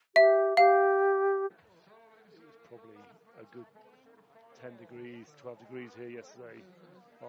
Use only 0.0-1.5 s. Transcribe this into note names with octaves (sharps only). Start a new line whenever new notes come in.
G4 E5
G4 F5